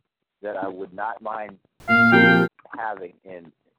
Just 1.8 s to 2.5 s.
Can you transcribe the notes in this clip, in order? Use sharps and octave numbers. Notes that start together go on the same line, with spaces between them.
A#2 F5
F3 C4 G4 A#4 G5